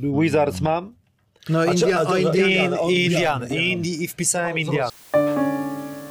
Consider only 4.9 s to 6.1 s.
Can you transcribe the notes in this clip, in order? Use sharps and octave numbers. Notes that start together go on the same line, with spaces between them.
D3 D5
C#4